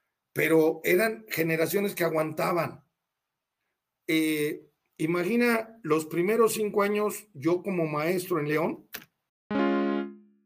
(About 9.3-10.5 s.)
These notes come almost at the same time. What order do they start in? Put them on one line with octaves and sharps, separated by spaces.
G#3 C#4 F4